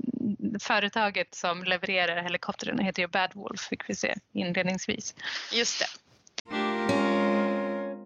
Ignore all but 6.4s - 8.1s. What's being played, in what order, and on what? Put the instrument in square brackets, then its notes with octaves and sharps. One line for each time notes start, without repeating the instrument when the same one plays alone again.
[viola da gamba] A3 D4 G4 [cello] F4 A#4
[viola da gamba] G#3 C4 [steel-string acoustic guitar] C#4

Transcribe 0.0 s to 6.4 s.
företaget som levererar helikoptrarna heter ju Bad Wolf fick vi se inledningsvis. Just det.